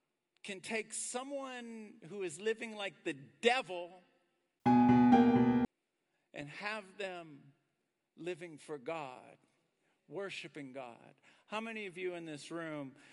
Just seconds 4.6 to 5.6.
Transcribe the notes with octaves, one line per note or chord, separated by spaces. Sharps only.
B2 G#5
B2
A#3 G5
B2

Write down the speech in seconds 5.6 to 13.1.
and have them living for God, worshiping God. How many of you in this room